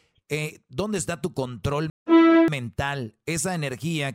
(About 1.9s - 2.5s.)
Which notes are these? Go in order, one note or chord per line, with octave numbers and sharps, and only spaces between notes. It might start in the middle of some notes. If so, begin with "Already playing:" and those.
E4